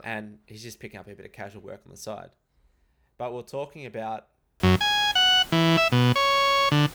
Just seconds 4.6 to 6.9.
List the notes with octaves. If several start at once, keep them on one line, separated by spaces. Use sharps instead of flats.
F#2
G#5
F#5
E3
E5
B2
C#5
D3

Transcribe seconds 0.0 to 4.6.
and he's just picking up a bit of casual work on the side. But we're talking about